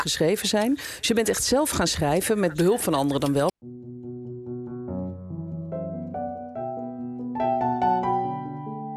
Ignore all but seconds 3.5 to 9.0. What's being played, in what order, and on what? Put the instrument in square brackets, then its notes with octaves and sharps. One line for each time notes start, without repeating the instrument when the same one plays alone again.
[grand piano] B2
B2
B2
B2
B2
B2
F#2
F#2
E3
E3
F#2 C5 E5
B3
B3 D5 F#5
B3
B2 E5 G5
B3
B2
B3
A5
B2 E5 G5
B2 F#5 A5
F#3 F#5 A5
B2 G5 B5
D3
D3
A3